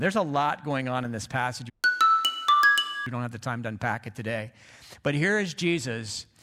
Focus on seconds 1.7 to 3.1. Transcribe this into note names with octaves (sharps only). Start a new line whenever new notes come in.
F#6
E6
F#7
D6
G#6
F#7